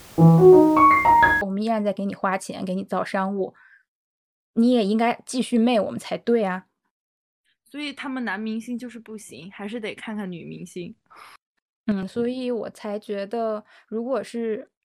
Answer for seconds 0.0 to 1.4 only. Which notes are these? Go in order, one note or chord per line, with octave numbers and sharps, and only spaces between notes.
E3
F#4
D#4
C#6
C7
A#5
G#6